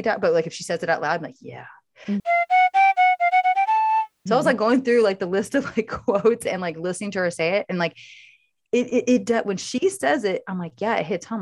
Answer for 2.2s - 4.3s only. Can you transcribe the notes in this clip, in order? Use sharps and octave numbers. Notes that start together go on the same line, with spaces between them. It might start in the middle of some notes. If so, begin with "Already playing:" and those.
F5
F#5
G5
F#5
F5
F#5
F#5
G5
A5